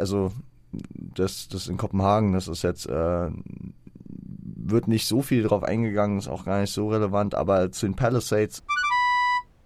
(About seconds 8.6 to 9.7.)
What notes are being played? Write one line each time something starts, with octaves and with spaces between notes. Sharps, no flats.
D6
F#6
D6
B5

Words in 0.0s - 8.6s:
also das, das in Kopenhagen, das ist jetzt, äh, wird nicht so viel drauf eingegangen, ist auch gar nicht so relevant, aber zu den Palisades,